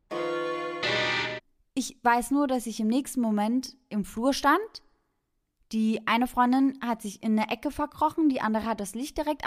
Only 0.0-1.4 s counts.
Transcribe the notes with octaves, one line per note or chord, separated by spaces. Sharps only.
D#3 F3 B3 F4 B4 C#6
B2 G3 G#3 D4 D#4 G4 G#4